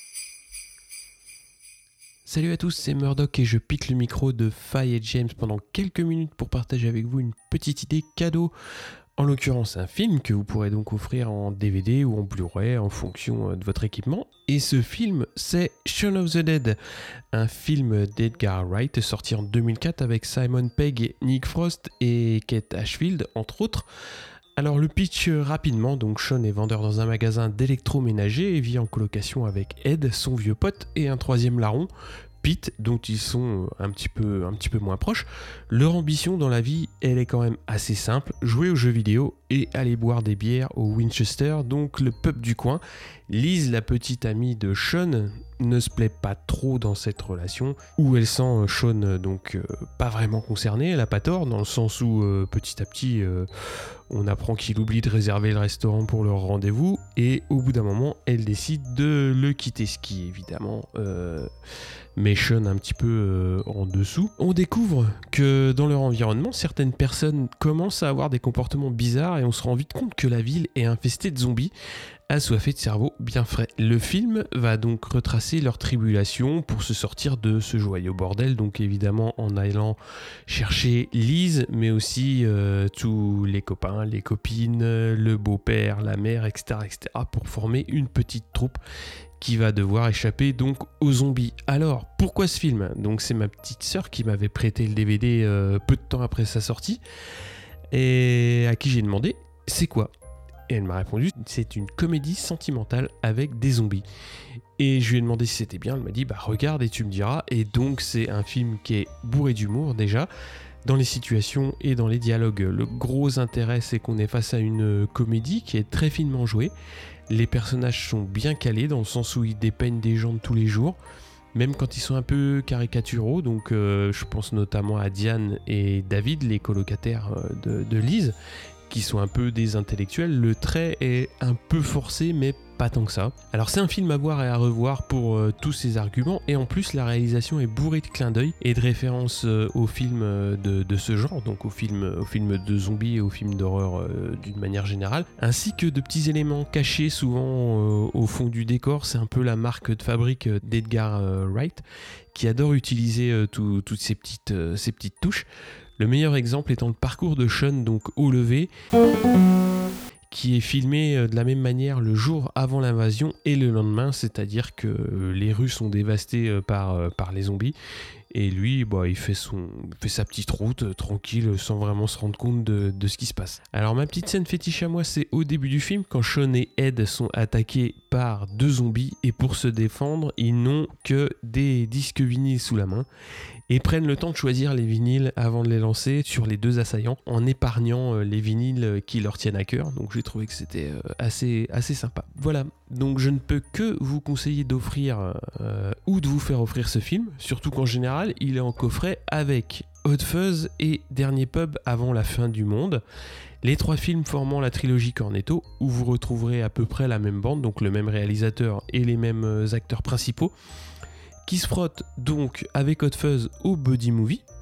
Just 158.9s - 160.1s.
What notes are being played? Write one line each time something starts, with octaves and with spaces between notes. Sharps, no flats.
A#3
D4
A3
B3
F#3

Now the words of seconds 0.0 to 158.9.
Salut à tous, c'est Murdoch et je pique le micro de Faye et James pendant quelques minutes pour partager avec vous une petite idée cadeau. En l'occurrence, un film que vous pourrez donc offrir en DVD ou en Blu-ray en fonction euh, de votre équipement. Et ce film, c'est Shaun of the Dead, un film d'Edgar Wright sorti en 2004 avec Simon Pegg, Nick Frost et Kate Ashfield, entre autres. Alors le pitch euh, rapidement, donc Sean est vendeur dans un magasin d'électroménager et vit en colocation avec Ed, son vieux pote, et un troisième larron, Pete, dont ils sont euh, un petit peu, un petit peu moins proches. Leur ambition dans la vie, elle est quand même assez simple, jouer aux jeux vidéo et aller boire des bières au Winchester, donc le pub du coin. Lise, la petite amie de Sean, ne se plaît pas trop dans cette relation, où elle sent euh, Sean euh, donc euh, pas vraiment concerné, elle a pas tort, dans le sens où petit à petit on apprend qu'il oublie de réserver le restaurant pour leur rendez-vous, et au bout d'un moment elle décide de le quitter, ce qui évidemment met Sean un petit peu en dessous. On découvre que dans leur environnement, certaines personnes commencent à avoir des comportements bizarres et on se rend vite compte que la ville est infestée de zombies assoiffés de cerveau bien frais. Le film va donc retracer leur tribulation pour se sortir de ce joyeux bordel, donc évidemment en allant chercher Lise, mais aussi euh, tous les copains, les copines, le beau-père, la mère, etc., etc., pour former une petite troupe qui va devoir échapper donc aux zombies. Alors, pourquoi ce film? Donc c'est ma petite sœur qui m'avait prêté le DVD euh, peu de temps après sa sortie, et à qui j'ai demandé, c'est quoi? Et elle m'a répondu, c'est une comédie sentimentale avec des zombies. Et je lui ai demandé si c'était bien, elle m'a dit, bah regarde et tu me diras. Et donc c'est un film qui est bourré d'humour déjà, dans les situations et dans les dialogues. Le gros intérêt c'est qu'on est face à une comédie qui est très finement jouée. Les personnages sont bien calés dans le sens où ils dépeignent des gens de tous les jours. Même quand ils sont un peu caricaturaux, donc euh, je pense notamment à Diane et David, les colocataires euh, de, de Lise, qui sont un peu des intellectuels, le trait est un peu forcé, mais pas tant que ça. Alors c'est un film à voir et à revoir pour euh, tous ces arguments, et en plus la réalisation est bourrée de clins d'œil et de références euh, aux films euh, de, ce genre, donc aux films, de zombies et aux films d'horreur d'une manière générale, ainsi que de petits éléments cachés souvent au fond du décor. C'est un peu la marque de fabrique d'Edgar Wright, qui adore utiliser tout- toutes ces petites, ces petites touches. Le meilleur exemple étant le parcours de Sean, donc au lever,